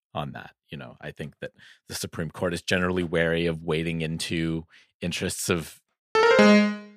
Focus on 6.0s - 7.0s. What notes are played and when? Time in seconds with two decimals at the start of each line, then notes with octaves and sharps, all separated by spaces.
6.15 A4
6.23 A#4
6.31 C5
6.39 G#3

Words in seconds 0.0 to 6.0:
on that. You know, I think that the Supreme Court is generally wary of wading into interests of